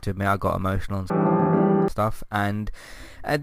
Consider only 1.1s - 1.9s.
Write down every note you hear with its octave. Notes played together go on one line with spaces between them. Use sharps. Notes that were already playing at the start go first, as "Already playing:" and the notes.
Already playing: A2 E3 G3
F3
E3
G3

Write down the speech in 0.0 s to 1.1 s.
to admit I got emotional and